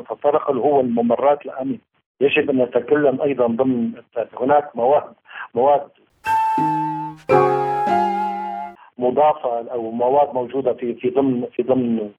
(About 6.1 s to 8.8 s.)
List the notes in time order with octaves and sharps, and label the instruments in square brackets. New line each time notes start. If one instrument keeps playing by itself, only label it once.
[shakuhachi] A5 [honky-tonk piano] G6 E7
[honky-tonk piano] D#3
[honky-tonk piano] C#3 E6 D7 [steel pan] F#4 G#4 C5 [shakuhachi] G#5
[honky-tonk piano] G3 F4 F5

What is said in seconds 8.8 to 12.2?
مضافة أو مواد موجودة في في ضمن في ضمن